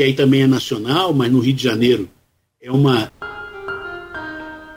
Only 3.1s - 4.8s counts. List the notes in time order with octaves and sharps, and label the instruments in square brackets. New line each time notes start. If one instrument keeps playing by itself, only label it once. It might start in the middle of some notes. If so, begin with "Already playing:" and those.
[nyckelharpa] G#4 [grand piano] F6
[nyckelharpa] G4
[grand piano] F6
[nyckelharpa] F4
[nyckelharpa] D#4 [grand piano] G6